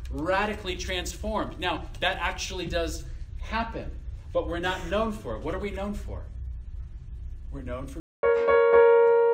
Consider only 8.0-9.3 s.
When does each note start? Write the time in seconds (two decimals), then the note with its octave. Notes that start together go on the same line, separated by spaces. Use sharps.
8.23 A#4 C#5
8.48 A#4 C#5
8.73 A#4 C#5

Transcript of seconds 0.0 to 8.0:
radically transformed. Now, that actually does happen, but we're not known for it. What are we known for? We're known for